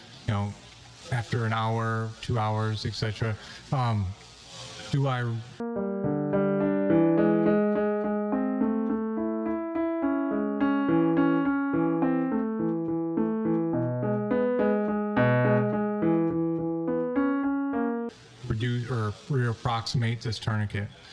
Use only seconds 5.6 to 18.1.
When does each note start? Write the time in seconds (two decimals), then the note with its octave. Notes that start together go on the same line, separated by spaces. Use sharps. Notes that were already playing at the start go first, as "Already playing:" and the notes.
Already playing: A#3
5.76 G3
6.04 D3
6.33 G3
6.60 D4
6.90 E3
7.17 G#3
7.46 G#3
7.75 G#3
8.04 G#3
8.32 C4
8.61 A3
8.90 A3
9.17 E4
9.46 E4
9.75 E4
10.02 C#4
10.31 G#3
10.60 C#4
10.88 E3
11.17 C#4
11.45 C#4
11.73 E3
12.02 C4
12.32 A3
12.59 E3
12.88 E3
13.17 A3
13.45 E3
13.73 B2
14.03 G#3
14.31 B3
14.59 G#3
14.88 G#3
15.17 B2
15.44 G#3
15.73 G#3
16.02 E3
16.30 E3
16.58 E3
16.88 B3
17.16 C#4
17.43 C#4
17.73 A#3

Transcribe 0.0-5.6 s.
you know, after an hour, two hours, etc. Um, do I